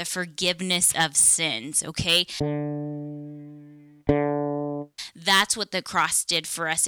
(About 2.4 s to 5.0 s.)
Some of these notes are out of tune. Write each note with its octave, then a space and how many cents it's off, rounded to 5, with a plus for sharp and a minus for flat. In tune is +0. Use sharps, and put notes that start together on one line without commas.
D3 +5
D3 -15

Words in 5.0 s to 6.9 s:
That's what the cross did for us.